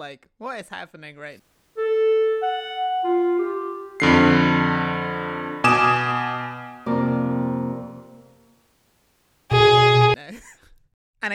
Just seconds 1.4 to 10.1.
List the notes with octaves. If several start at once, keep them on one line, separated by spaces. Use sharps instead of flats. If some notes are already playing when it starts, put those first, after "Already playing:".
A4
F#5
F4
G4
F2 D3 C7
B2 G#5 D6 D#6 E7
F2 C3 A#3 A#4 D5 D6
B2 G#4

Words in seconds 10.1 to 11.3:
now? and